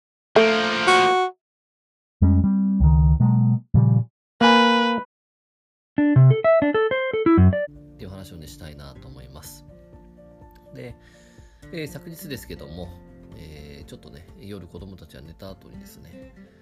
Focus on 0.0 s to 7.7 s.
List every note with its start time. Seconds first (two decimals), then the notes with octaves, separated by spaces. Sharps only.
0.36 F3 A3 A#3
0.87 F#4
2.22 F2 G3 G#3 C#4
2.44 G3 C4
2.80 C#2 D#3
3.20 B2 F#3 G#3 A#3
3.74 A#2 C#3 F3 G3
4.41 A#3 B4 G#5
5.98 D4
6.16 C3
6.31 A4
6.44 E5
6.62 D4
6.74 A4
6.91 C5
7.13 A4
7.26 E4
7.37 F#2
7.53 D5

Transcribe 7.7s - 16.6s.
ていう話をねしたいなと思います。で、えー、昨日ですけどもえー、ちょっとね、夜子供たちが寝た後にですね、